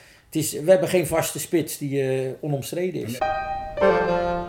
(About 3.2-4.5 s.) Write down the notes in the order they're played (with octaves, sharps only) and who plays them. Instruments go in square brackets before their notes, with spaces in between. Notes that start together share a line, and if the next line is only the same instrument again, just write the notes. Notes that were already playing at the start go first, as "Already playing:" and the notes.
[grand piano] D#5 G5
D5
[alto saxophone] G3 [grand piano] A4 C5
[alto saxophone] F3
F3